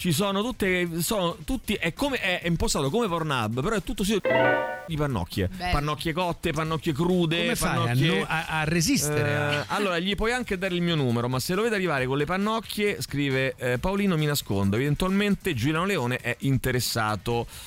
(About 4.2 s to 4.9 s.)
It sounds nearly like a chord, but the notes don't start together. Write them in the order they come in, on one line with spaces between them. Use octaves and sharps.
C5 E5 A#5 F#5 D5